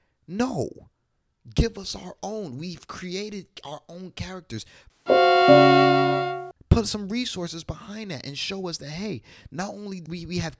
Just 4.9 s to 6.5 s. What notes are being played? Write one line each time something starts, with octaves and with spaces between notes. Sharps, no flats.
F#4 C5 F5
C#3 D5